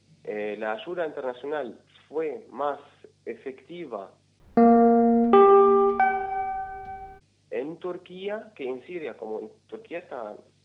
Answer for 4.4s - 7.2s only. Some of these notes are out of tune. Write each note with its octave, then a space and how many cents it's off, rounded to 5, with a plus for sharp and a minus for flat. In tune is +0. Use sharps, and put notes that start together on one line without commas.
A#3 +0
G4 +20
G5 -40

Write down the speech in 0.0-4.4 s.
eh, la ayuda internacional fue más efectiva